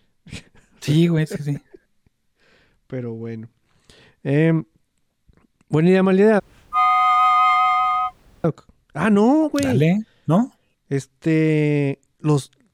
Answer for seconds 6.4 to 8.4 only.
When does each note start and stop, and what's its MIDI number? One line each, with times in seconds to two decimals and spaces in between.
6.74 8.07 78
6.74 8.07 84
6.74 8.07 87